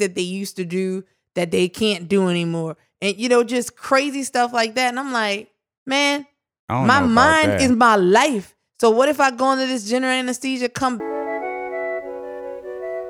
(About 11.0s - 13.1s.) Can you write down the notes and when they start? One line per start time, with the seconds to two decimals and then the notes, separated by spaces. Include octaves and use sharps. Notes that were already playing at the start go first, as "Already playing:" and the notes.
Already playing: C#4 E4 A4
11.10 D5
11.25 E5
11.39 C#4 F#4 B4 F#5
11.71 E5
12.00 C#4 F#4 B4 C#5
12.21 D5
12.41 C#5
12.61 F#4 B4 D5
12.81 E5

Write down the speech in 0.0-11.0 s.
that they used to do that they can't do anymore and you know just crazy stuff like that and i'm like man my mind that. is my life so what if i go into this general anesthesia come